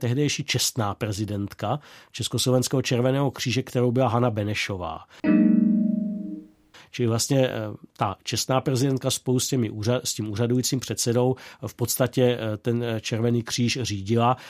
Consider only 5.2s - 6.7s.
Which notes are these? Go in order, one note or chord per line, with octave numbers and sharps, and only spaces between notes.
F#3 G#3 A#3 D4 D#4